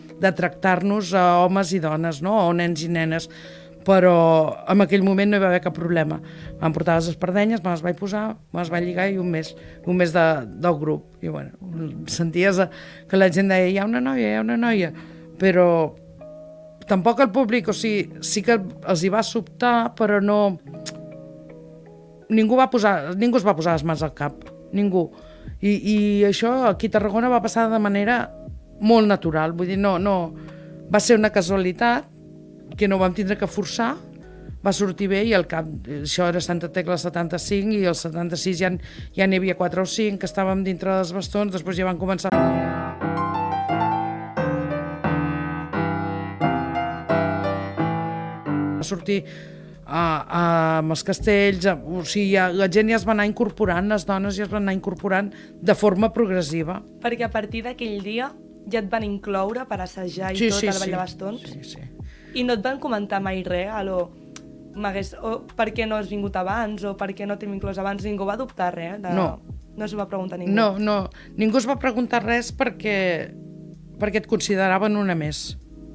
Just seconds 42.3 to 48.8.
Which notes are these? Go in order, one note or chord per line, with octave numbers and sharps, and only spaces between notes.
F2 C3 E3 E5
G2 E3
C6
A5
G5
A2 E3 F5
A5
G5
E2 D3 C5
D5
E2 D3
G2 E3
E2 C3 E3 F5
F5
G2 E3 E5
D5
A2 E3
G2 D3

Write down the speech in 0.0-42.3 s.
de tractar-nos a homes i dones, no? o nens i nenes, però en aquell moment no hi va haver cap problema. Van portar les espardenyes, me les vaig posar, me les vaig lligar i un mes, un mes de, del grup. I bueno, senties que la gent deia, hi ha una noia, hi ha una noia, però tampoc el públic, o sigui, sí que els hi va sobtar, però no... Ningú, va posar, ningú es va posar les mans al cap, ningú. I, I això aquí a Tarragona va passar de manera molt natural, vull dir, no, no... Va ser una casualitat que no vam tindre que forçar, va sortir bé i al cap, això era Santa Tecla 75 i el 76 ja, ja n'hi havia 4 o 5 que estàvem dintre dels bastons, després ja van començar